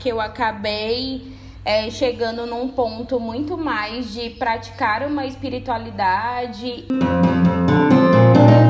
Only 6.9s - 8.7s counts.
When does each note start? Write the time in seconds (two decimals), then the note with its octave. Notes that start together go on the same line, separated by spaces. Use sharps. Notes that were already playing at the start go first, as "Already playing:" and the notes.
Already playing: C4
7.01 F2
7.23 F2
7.45 F2
7.68 D3
7.90 F3 C4
8.13 A#2
8.35 A#2 D4
8.48 D#4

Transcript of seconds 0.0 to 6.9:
que eu acabei é, chegando num ponto muito mais de praticar uma espiritualidade